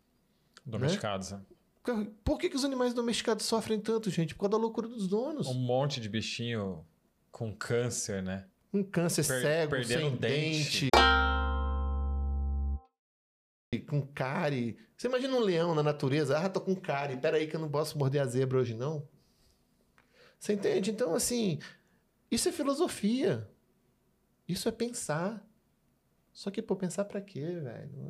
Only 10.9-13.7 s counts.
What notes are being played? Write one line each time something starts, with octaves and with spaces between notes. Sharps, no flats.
C#2 C4 A#4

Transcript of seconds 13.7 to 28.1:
dente, com cárie. Você imagina um leão na natureza? Ah, tô com cárie. Pera aí que eu não posso morder a zebra hoje, não. Você entende? Então, assim, isso é filosofia. Isso é pensar. Só que, pô, pensar pra quê, velho?